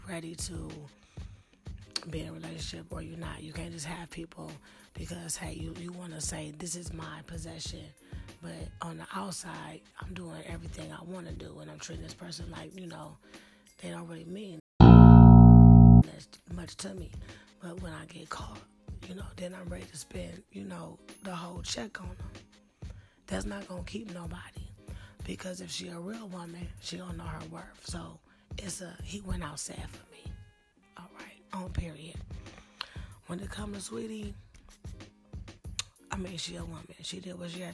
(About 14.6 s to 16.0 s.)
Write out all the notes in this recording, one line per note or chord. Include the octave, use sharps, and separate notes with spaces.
A#1